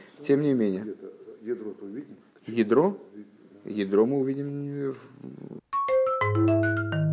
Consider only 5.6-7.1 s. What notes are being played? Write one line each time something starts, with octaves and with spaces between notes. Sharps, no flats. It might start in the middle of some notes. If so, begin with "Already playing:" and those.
C#6
C5
E6
G#2
E4
E5
F#6
F6
D#3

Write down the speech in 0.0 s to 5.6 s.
тем не менее. Ядро увидим? Ядро? Ядро мы увидим.